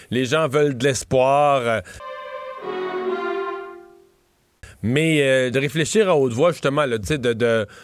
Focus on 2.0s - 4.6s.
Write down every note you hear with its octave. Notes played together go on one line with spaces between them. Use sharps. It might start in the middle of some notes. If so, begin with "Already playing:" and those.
Already playing: C5 D5
D3 F#3 A#3 C#4 E4 F#4 G#4
F4 G4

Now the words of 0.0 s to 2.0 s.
Les gens veulent de l'espoir. euh,